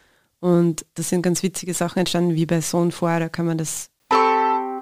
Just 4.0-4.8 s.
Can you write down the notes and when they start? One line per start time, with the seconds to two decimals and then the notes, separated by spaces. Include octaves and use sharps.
4.11 C4 G4 A4 A5 B5 C#6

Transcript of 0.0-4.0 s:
Und das sind ganz witzige Sachen entstanden, wie bei Sohn vor, da kann man das,